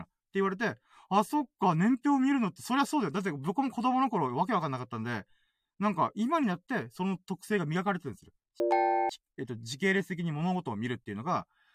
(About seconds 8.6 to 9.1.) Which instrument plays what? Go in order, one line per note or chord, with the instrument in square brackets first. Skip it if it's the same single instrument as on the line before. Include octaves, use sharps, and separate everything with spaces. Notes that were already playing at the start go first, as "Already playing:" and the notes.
Already playing: [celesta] F4 A#4 D5
[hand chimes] G5 A5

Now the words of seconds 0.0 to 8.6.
って言われて、あ、そっか、年表見るのって、そりゃそうだよ。だって僕も子供の頃わけわかんなかったんで、なんか今になってその特性が磨かれてるんですよ。